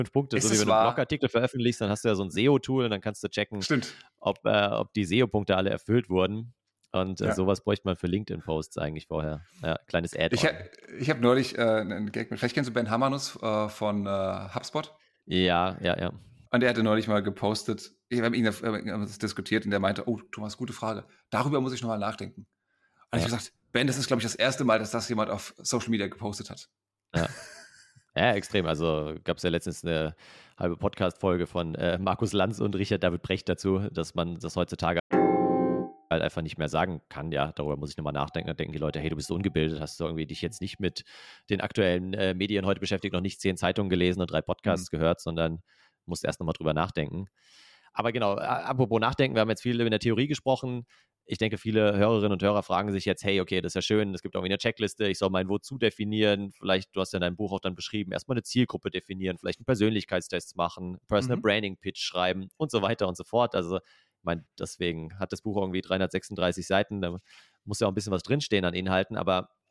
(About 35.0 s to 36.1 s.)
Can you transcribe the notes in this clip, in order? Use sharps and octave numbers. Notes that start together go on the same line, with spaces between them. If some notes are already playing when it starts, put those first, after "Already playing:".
B1 F2 C4 D#4 E4 F#4 G#4 G5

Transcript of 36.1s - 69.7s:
halt einfach nicht mehr sagen kann. Ja, darüber muss ich nochmal nachdenken. Da denken die Leute, hey, du bist so ungebildet, hast du irgendwie dich jetzt nicht mit den aktuellen äh, Medien heute beschäftigt, noch nicht zehn Zeitungen gelesen und drei Podcasts mhm. gehört, sondern musst erst nochmal drüber nachdenken. Aber genau, apropos nachdenken, wir haben jetzt viel in der Theorie gesprochen ich denke, viele Hörerinnen und Hörer fragen sich jetzt, hey, okay, das ist ja schön, es gibt auch eine Checkliste, ich soll mein Wozu definieren, vielleicht, du hast ja in deinem Buch auch dann beschrieben, erstmal eine Zielgruppe definieren, vielleicht einen Persönlichkeitstest machen, Personal mhm. Branding Pitch schreiben und so weiter und so fort. Also, ich meine, deswegen hat das Buch irgendwie 336 Seiten, da muss ja auch ein bisschen was drinstehen an Inhalten, aber